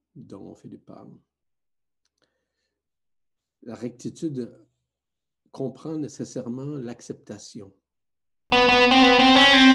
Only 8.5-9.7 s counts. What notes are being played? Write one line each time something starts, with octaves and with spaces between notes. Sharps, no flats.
B3
B3
C4
B3
C4
C#4
C4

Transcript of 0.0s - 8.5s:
dont Philippe parle. La rectitude comprend nécessairement l'acceptation